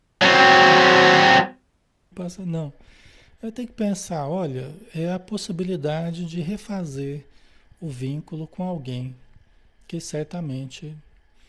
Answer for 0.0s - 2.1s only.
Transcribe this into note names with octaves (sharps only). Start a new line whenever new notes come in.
F#3 C4